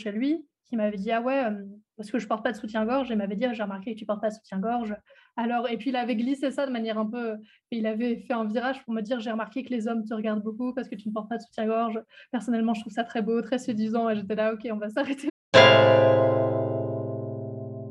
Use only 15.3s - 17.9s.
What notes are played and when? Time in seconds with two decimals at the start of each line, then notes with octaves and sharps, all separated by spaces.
15.54 A2 C3 G#3 E4 F5